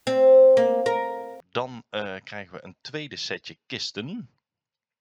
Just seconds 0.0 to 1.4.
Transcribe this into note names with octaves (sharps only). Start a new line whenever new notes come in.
C4
A#3
A#4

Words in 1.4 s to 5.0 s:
Dan eh, krijgen we een tweede setje kisten.